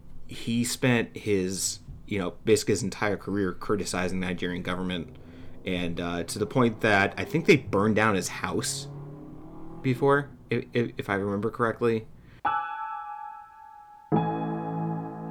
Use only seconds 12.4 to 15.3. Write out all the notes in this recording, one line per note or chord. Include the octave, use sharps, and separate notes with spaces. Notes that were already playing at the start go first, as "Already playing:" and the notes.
G#5 A5 D6 E6 F#6
A1 E3 G#5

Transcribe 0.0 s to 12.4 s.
he spent his you know basically his entire career criticizing the nigerian government and uh, to the point that i think they burned down his house before if, if, i remember correctly